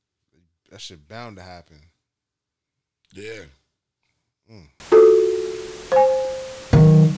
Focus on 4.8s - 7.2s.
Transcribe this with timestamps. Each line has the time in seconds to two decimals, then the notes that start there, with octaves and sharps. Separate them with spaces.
4.92 F4 F#4 A4
5.92 C5 G#5
6.73 D#3 F#3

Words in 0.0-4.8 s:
That shit bound to happen. Yeah. Mm.